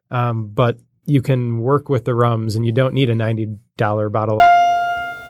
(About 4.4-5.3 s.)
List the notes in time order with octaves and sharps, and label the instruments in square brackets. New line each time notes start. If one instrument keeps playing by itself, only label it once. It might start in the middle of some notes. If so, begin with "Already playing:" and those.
Already playing: [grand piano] F5